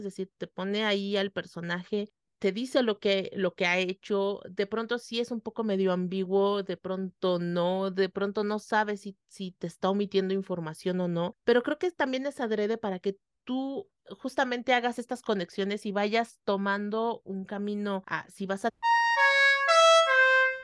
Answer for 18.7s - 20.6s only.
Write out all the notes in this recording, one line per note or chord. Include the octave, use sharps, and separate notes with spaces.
A#5
C#5
E5
C5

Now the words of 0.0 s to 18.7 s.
Es decir, te pone ahí al personaje, te dice lo que, lo que ha hecho, de pronto sí es un poco medio ambiguo, de pronto no, de pronto no sabes si, si te está omitiendo información o no, pero creo que también es adrede para que tú justamente hagas estas conexiones y vayas tomando un camino a si vas a